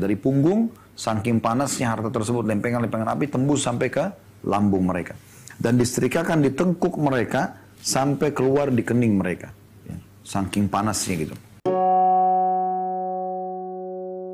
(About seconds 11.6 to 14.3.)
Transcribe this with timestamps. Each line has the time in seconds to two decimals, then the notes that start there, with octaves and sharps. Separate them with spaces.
11.65 F#3 C#5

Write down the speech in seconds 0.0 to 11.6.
Dari punggung, saking panasnya harta tersebut, lempengan-lempengan api tembus sampai ke lambung mereka. Dan disetrikakan di tengkuk mereka sampai keluar di kening mereka. Ya, saking panasnya gitu.